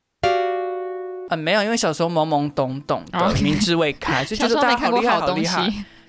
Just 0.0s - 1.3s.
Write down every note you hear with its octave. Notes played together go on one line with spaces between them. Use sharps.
F#4 G4 D5 F5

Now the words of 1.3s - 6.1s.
呃，没有，因为小时候懵懵懂懂的明知未开，就觉得小时候没看大家好厉害，好厉害。